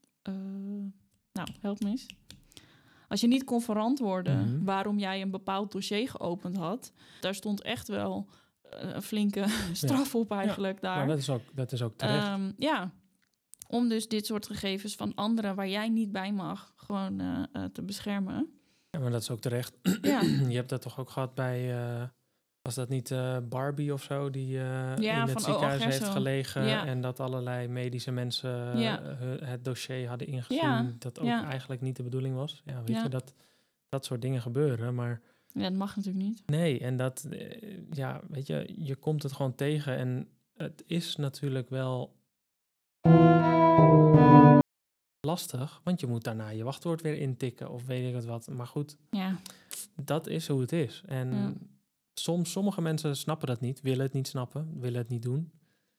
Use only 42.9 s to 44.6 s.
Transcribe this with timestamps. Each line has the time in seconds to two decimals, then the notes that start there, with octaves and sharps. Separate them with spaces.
43.05 E3 F4
43.41 E4
43.78 D#3
44.14 D3 B3
44.31 D3